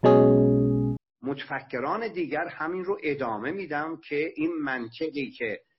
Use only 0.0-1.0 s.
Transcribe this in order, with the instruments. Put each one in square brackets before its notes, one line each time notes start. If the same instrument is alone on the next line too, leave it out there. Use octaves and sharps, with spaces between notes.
[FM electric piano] B1 B2 G#3 C#4 G#4